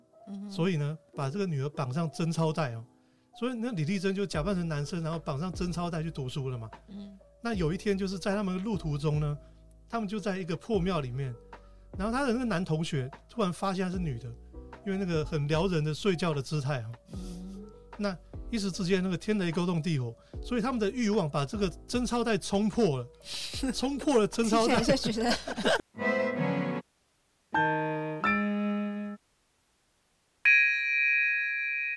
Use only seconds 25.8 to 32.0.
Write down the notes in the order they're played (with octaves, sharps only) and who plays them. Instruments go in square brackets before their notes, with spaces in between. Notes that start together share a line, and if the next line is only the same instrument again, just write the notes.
[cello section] A2 G#3 B3 B4 C5 E5
D3 F3 F#3 B3 C#4
[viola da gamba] D#3 [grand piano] A5 G6
[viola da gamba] G#3 [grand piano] E6 A6 D7
[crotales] G#6 A#6 D7 D#7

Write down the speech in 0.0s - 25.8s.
嗯所以呢，把这个女儿绑上贞操带哦。所以那李丽珍就假扮成男生，然后绑上贞操带去读书了嘛。嗯那有一天，就是在他们的路途中呢，他们就在一个破庙里面，然后他的那个男同学突然发现他是女的，因为那个很撩人的睡觉的姿态啊。嗯那一时之间，那个天雷勾动地火，所以他们的欲望把这个贞操带冲破了，冲破了贞操带